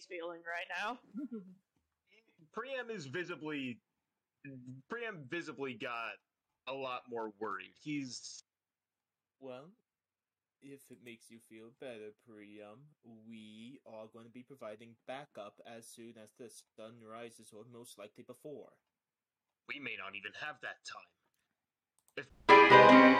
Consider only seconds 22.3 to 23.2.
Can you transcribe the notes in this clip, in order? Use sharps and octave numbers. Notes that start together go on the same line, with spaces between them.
E4 G4 G#4 D5 G5
G#3 G4 B4 C5 D#5
C4 C#4